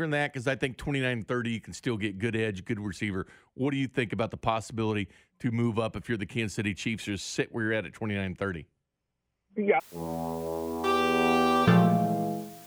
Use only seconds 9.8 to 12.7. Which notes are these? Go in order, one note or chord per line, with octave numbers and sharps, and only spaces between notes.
E2
G4
A#2 E3 F3 G#3 A3 F5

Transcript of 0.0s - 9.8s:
in that because I think 29 and 30, you can still get good edge, good receiver. What do you think about the possibility to move up if you're the Kansas City Chiefs or sit where you're at at 29 and 30? Yeah,